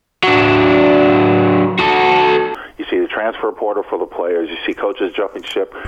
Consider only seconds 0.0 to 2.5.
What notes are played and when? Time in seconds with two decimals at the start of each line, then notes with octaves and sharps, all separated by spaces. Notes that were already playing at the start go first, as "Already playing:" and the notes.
0.23 F#3 D4
1.79 F#4 A4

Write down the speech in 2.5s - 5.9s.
You see the transfer portal for the players. You see coaches jumping ship